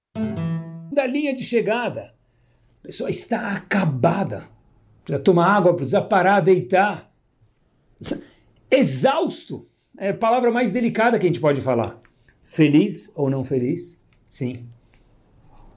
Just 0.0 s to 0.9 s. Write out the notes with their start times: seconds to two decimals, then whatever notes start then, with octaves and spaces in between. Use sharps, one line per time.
0.15 A3
0.22 C3
0.29 F#3
0.36 E3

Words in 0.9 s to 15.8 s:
da linha de chegada, a pessoa está acabada. Precisa tomar água, precisa parar, deitar. Exausto. É a palavra mais delicada que a gente pode falar. Feliz ou não feliz? Sim.